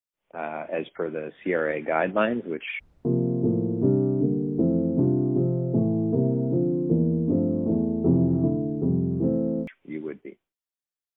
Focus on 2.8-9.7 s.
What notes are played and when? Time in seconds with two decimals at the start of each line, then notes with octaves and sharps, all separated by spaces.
3.05 C3 F3 A#3 F4
3.43 A2 F3 A#3
3.81 C3 G3 D4
4.20 D3 G3 A#3
4.58 F2 E3 A3 C4 E4
4.97 C3 G3 D4 F4
5.35 C3 F3 C4
5.74 A2 E3 A3
6.12 C3 G3 A#3 E4
6.51 D3 F3 C4 F4
6.89 E2 E3 A#3
7.28 G2 F3 A3 C4 F4
7.66 E2 E3 A3
8.04 F2 C3 E3
8.43 D3 A3 E4
8.82 F2 C3 G3
9.20 E3 A3 C4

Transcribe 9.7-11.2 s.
you would be.